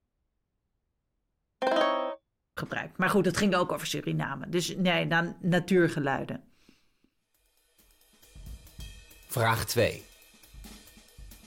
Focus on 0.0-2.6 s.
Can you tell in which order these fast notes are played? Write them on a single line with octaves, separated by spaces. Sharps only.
C4 C5 E4 D#4 C#5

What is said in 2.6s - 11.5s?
gebruikt. Maar goed, het ging ook over Suriname. Dus nee, dan natuurgeluiden. Vraag 2.